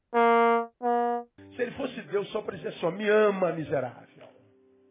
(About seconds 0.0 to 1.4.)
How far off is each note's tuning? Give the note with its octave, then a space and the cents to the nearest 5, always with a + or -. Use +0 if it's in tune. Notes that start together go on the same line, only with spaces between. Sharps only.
A#3 -5
A#3 +45